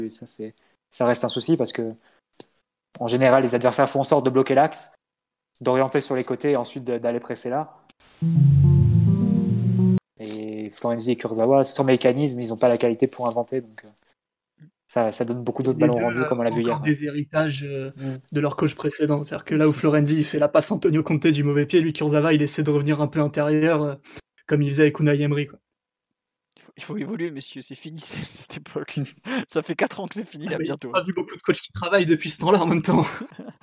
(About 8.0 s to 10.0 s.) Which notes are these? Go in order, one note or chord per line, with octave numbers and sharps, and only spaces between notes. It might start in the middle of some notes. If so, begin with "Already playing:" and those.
E3
C#3
F2
F3
A2
E3
G3
A#3
F3
A#2
F#3
F#3